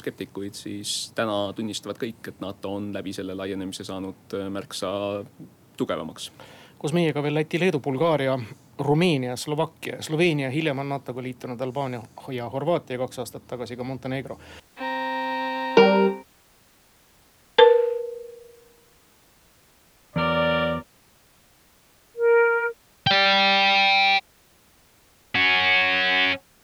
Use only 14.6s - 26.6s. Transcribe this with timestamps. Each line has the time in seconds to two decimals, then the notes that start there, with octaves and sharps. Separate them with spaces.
14.77 C4 A#5
15.77 G3 A#4
17.58 A#4 B4 A5
20.16 E2 F#3 A#4 D5
22.15 A#4
23.07 D5 G5
25.35 C#4 F#4